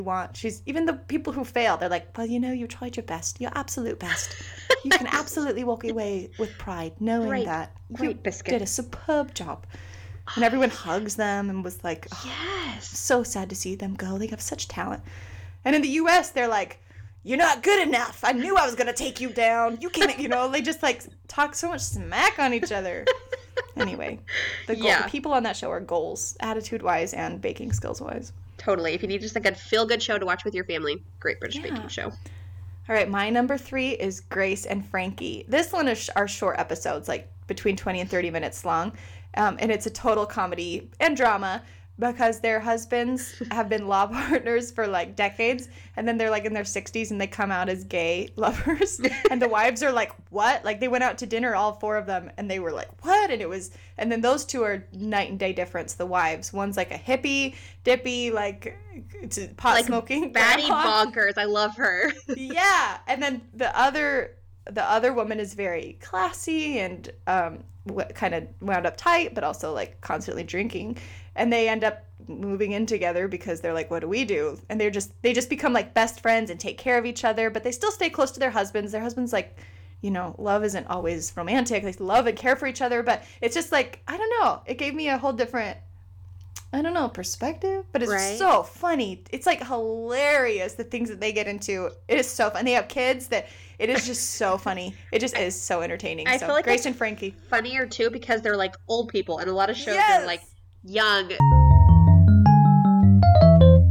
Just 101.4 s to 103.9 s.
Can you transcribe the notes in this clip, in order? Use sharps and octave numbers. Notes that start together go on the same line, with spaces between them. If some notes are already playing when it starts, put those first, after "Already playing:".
Already playing: C#3 A#5
D2
F#2
E3
F#2
G#3
D3 G#5
G3
G3
G2
F2 F5
D#5
E3 E5
F2 C5